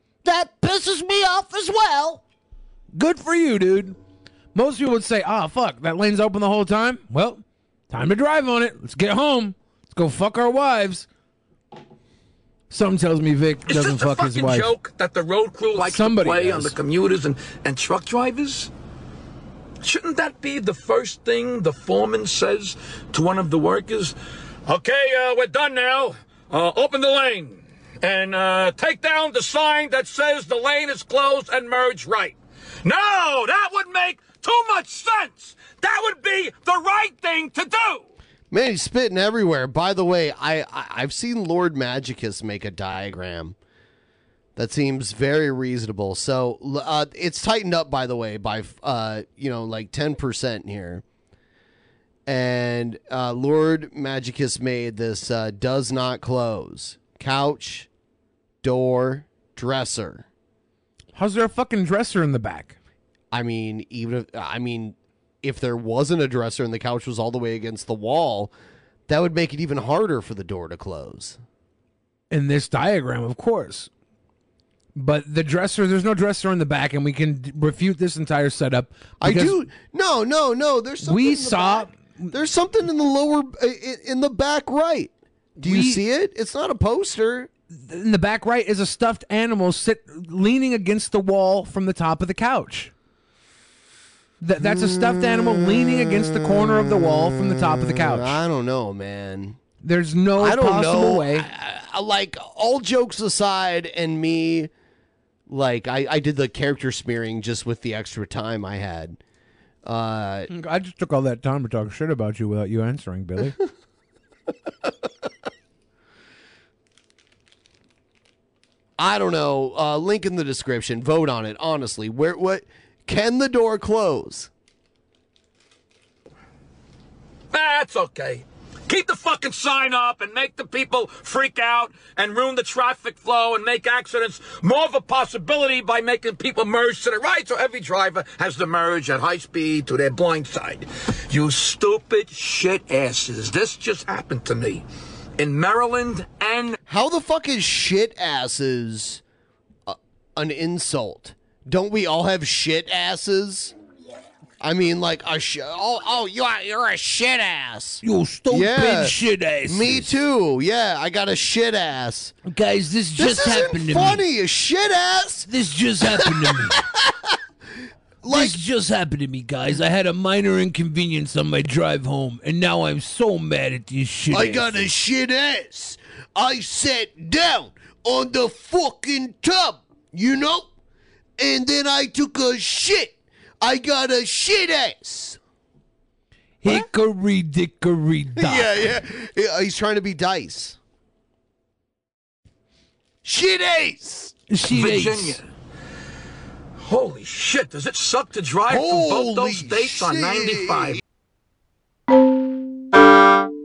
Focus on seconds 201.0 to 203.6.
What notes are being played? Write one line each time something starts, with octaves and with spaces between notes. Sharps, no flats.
C4 C5 A5
G3 D4 G4 A4 F5 B5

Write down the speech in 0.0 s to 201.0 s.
That pisses me off as well. Good for you, dude. Most people would say, "Ah, fuck, that lane's open the whole time." Well, time to drive on it. Let's get home. Let's go fuck our wives. Something tells me Vic doesn't fuck this a fuck his fucking joke that the road crew likes Somebody to play does. on the commuters and, and truck drivers? Shouldn't that be the first thing the foreman says to one of the workers? Okay, uh, we're done now. Uh, open the lane and uh, take down the sign that says the lane is closed and merge right. No, that would make too much sense. That would be the right thing to do. Man, he's spitting everywhere. By the way, I, I I've seen Lord Magicus make a diagram that seems very reasonable. So uh, it's tightened up, by the way, by uh, you know like ten percent here. And uh, Lord Magicus made this uh, does not close couch, door, dresser. How's there a fucking dresser in the back? I mean, even if I mean, if there wasn't a dresser and the couch was all the way against the wall, that would make it even harder for the door to close. In this diagram, of course. But the dresser, there's no dresser in the back, and we can refute this entire setup. I do. No, no, no. There's something We in the saw- back. There's something in the lower in, the back right. Do you see it? It's not a poster. In the back right is a stuffed animal sit leaning against the wall from the top of the couch. Th- that's a stuffed animal leaning against the corner of the wall from the top of the couch. Mm, I don't know, man. There's no I don't possible know. way. I- I- like all jokes aside, and me, like I, I did the character smearing just with the extra time I had. Uh, I just took all that time to talk shit about you without you answering, Billy. I don't know. Uh, link in the description. Vote on it. Honestly, where what can the door close? That's okay. Keep the fucking sign up and make the people freak out and ruin the traffic flow and make accidents more of a possibility by making people merge to the right so every driver has to merge at high speed to their blind side. You stupid shit asses. This just happened to me in Maryland and How the fuck is shit asses an insult? Don't we all have shit asses? I mean, like a sh- oh oh you are you're a shit ass. You stupid Yeah. shit ass. Me too. Yeah, I got a shit ass. Guys, this This just happened to me. funny. A shit ass. This just happened to me. this just happened to me, guys. I had a minor inconvenience on my drive home, and now I'm so mad at these shit. I got a shit ass. I sat down on the fucking tub, you know, and then I took a shit. I got a shit ass. hickory dickory dock. Yeah, yeah, yeah. He's trying to be dice. Shit ace. Shit Virginia. Holy shit, does it suck to drive through both those states on 95?